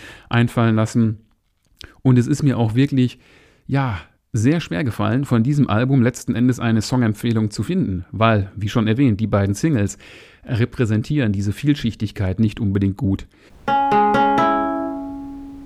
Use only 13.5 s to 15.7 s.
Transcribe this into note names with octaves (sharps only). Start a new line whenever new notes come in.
C#4
G#3
C#4
E4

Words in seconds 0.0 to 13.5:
einfallen lassen. Und es ist mir auch wirklich, ja, sehr schwer gefallen, von diesem Album letzten Endes eine Songempfehlung zu finden, weil, wie schon erwähnt, die beiden Singles repräsentieren diese Vielschichtigkeit nicht unbedingt gut.